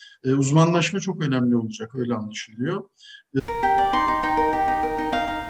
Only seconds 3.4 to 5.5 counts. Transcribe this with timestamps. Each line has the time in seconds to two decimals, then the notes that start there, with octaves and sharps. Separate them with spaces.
3.48 A#4
3.63 G4 G5
3.78 D5
3.93 D#4 C6
4.08 D#4
4.23 D#4 G5
4.37 A#4
4.53 G4
4.68 D#4
4.83 A#4
4.98 D#4
5.12 D#4 F5
5.28 D#4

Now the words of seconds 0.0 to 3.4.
e, uzmanlaşma çok önemli olacak öyle anlaşılıyor. E,